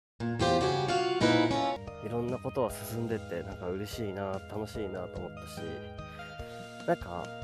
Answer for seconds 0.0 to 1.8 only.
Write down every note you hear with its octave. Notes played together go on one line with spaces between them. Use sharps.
A#2
E2 F4 G4 C5
G2 C#3 F#4 G4 G#5
F4 F#4 F5
A#2 D#4 E4 G#4 B4 C5
C#4 F4 A4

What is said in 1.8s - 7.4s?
いろんなことは進んでって、なんか嬉しいな、楽しいなと思ったし、なんか、